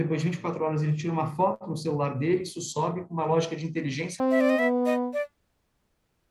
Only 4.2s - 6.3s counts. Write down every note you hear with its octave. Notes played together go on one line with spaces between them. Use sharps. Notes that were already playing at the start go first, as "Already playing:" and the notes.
Already playing: C4
E5
D5
D#5
B3 E5
D#5
D5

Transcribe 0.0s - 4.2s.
depois de 24 horas, ele tira uma foto no celular dele, isso sobe com uma lógica de inteligência